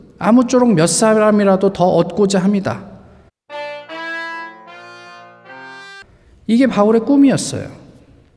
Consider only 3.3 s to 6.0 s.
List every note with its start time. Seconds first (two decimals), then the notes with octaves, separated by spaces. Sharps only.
3.50 A#2 F3 D4
3.88 A2 E3 E4
4.28 A2 F3
4.66 F3 F4
4.72 A#2
5.06 A#2 F3
5.45 C3 F3 G4